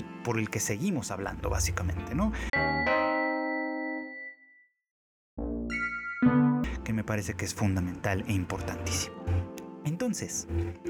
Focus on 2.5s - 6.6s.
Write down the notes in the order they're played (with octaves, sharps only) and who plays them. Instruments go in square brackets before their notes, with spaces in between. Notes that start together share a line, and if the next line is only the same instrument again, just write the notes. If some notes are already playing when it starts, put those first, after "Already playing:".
[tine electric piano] D#2 C#4 [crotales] B6
[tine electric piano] C4 D#4
[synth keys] A#1
F6 B6 C#7
D3 B3